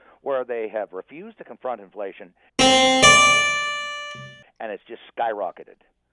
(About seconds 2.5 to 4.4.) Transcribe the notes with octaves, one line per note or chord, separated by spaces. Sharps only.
C4
D5